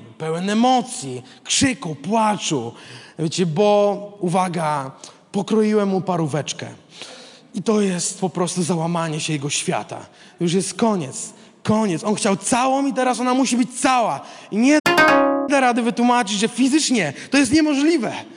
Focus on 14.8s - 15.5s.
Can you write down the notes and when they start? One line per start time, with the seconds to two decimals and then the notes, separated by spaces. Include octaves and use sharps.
14.86 F4
14.98 D#4
15.08 C#4